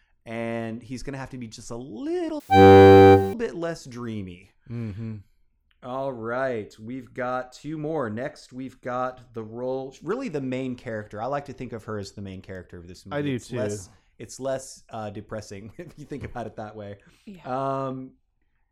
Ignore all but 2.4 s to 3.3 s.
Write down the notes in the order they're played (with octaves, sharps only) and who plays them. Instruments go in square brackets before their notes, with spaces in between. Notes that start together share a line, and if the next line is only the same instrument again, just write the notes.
[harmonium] G2 G5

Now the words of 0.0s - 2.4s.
And he's going to have to be just a little